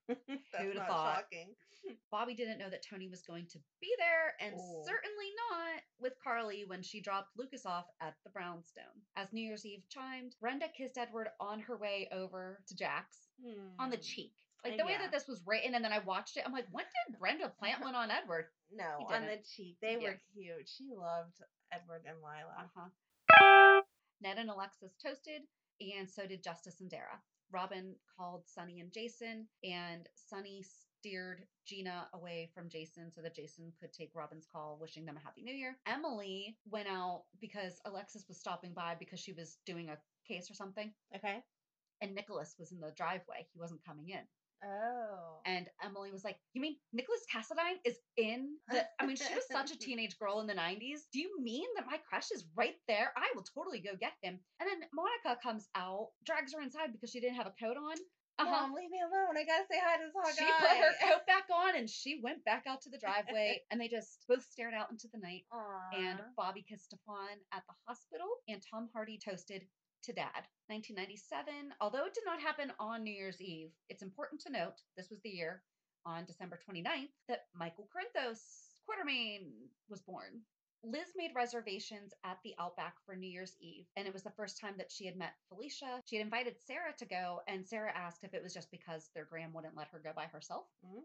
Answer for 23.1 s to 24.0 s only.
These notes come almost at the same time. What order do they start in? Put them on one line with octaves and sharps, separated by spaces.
E5 G#5 G5 G4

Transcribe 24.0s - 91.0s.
Ned and Alexis toasted, and so did Justice and Dara. Robin called Sonny and Jason, and Sonny steered Gina away from Jason so that Jason could take Robin's call, wishing them a happy new year. Emily went out because Alexis was stopping by because she was doing a case or something, Okay. and Nicholas was in the driveway. He wasn't coming in. Oh. And Emily was like, You mean Nicholas Cassadine is in the. I mean, she was such a teenage girl in the 90s. Do you mean that my crush is right there? I will totally go get him. And then Monica comes out, drags her inside because she didn't have a coat on. Uh huh. Mom, leave me alone. I gotta say hi to this hot She guy. put her coat back on and she went back out to the driveway and they just both stared out into the night. Aw. And Bobby kissed Stefan at the hospital and Tom Hardy toasted to dad. 1997, although it did not happen on New Year's Eve, it's important to note this was the year on December 29th that Michael Corinthos Quartermaine was born. Liz made reservations at the Outback for New Year's Eve, and it was the first time that she had met Felicia. She had invited Sarah to go, and Sarah asked if it was just because their Graham wouldn't let her go by herself, Mhm.